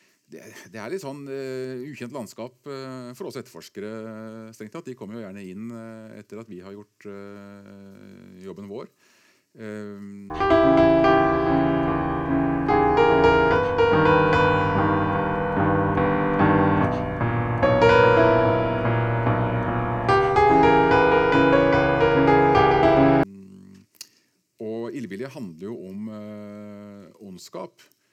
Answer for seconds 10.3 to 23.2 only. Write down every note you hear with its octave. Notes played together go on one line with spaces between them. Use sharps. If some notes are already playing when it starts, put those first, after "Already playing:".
Already playing: D#2
G4
E4
C#3 E3
E4
D#2 G4
C#3 E3
D#2
C#3 E3
D#2 G#4
A#4
C#3 E3
A#4
G1 B4
A#4
G2 D#3
B4
G1 B4
G2 D#3
G1
G2 D#3
G1
G2 D#3
B1
A#2
B1 C#5
A#4
B4
A#2
E4
B1
A#2
B1
A#2
C#2 G4
G#4
C#3 E3
A#4
C#2 B4
A#4
C#3 E3 B4
C#5
C#2 B4
A#4
C#3 E3
G#4
C#2 G4
G4
E4
C#3 E3